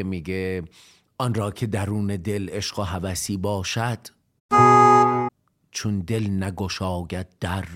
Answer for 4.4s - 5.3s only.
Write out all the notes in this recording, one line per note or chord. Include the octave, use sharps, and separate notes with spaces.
B2 G#4